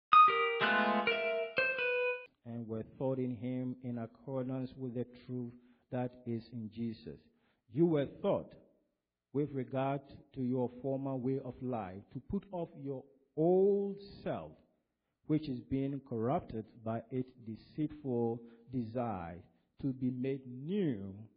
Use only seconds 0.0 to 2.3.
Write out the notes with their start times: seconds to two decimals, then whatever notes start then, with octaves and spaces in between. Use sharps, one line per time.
0.13 D#6
0.28 G4 A#4
0.61 G#3 A3 B3 F4 F#6
1.07 A#4 E5
1.58 C5
1.79 B4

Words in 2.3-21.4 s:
and were taught in Him in accordance with the truth that is in Jesus, you were taught with regard to your former way of life to put off your old self, which is being corrupted by its deceitful desire, to be made new